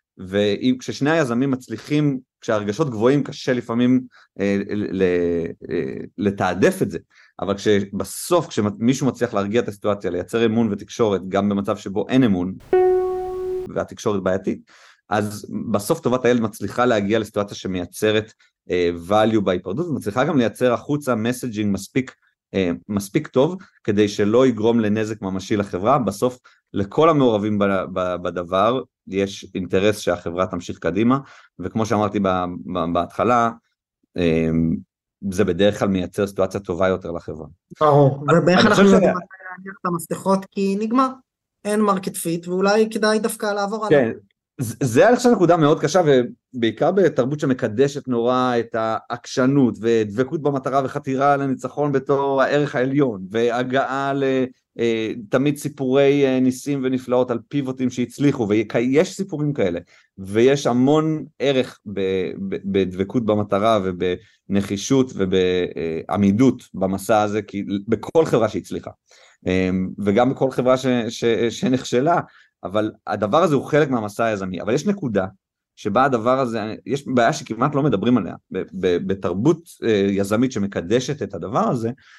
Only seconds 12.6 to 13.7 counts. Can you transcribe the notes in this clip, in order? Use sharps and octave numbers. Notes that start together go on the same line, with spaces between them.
F#4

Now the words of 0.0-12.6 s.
וכששני היזמים מצליחים כשהרגשות גבוהים קשה לפעמים אה, אה, לתעדף את זה. אבל כשבסוף כשמישהו מצליח להרגיע את הסיטואציה לייצר אמון ותקשורת גם במצב שבו אין אמון